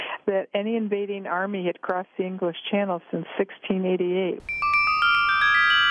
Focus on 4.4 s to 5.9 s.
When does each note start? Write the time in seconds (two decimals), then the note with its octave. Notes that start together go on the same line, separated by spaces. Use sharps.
4.49 D7
4.62 D6
4.74 D7
4.87 D#6
5.02 F6
5.15 D7
5.29 G6
5.42 G#6
5.55 B6
5.70 F#7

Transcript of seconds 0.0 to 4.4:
that any invading army had crossed the English Channel since 1688.